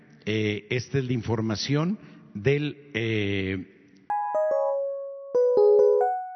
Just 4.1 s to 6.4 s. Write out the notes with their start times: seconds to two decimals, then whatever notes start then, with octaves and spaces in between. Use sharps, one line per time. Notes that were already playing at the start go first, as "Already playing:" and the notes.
Already playing: G#5 B5
4.35 D#5
4.51 C#5
5.35 B4
5.57 G#4
5.79 B4
6.01 F#5